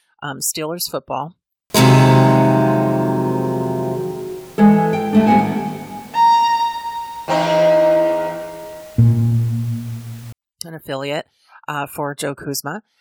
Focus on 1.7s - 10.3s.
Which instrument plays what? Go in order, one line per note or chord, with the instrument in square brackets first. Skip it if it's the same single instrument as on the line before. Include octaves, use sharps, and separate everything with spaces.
[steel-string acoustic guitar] F2 C3 D#3 F#3 G#3
[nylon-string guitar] E3 G#3 A4
G5
D#2 A3 D4
D2 G3 B3 C5 F#5 G#5
D#3
[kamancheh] A#5
[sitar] E2 C4 D#4
[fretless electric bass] A#2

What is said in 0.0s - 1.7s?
um, Steelers football,